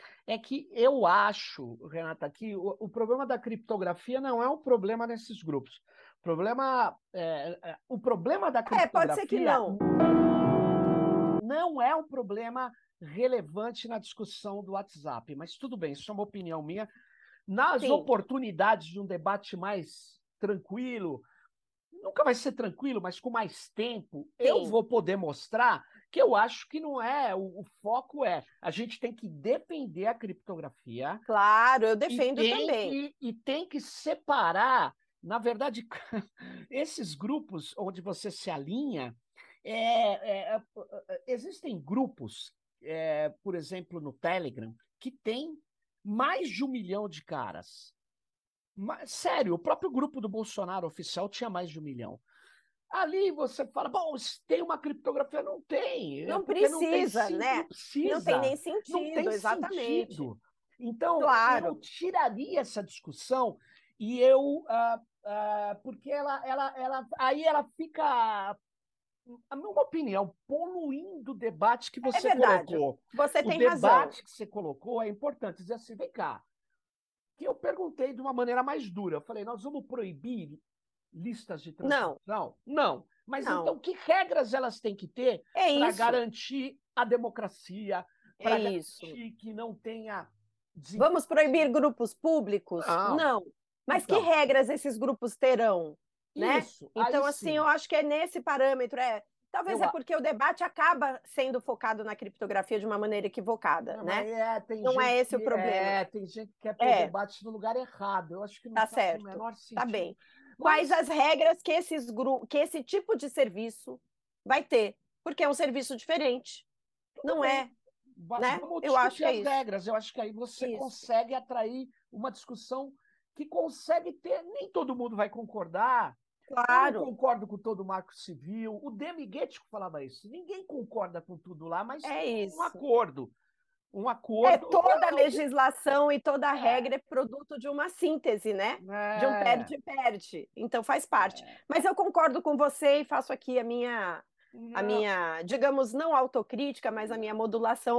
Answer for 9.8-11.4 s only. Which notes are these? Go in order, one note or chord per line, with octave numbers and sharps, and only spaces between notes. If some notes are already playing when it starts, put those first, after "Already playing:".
Already playing: E1 E2 C#3 F#3 D#4
E1 E4
E2 C#3 F#3
E1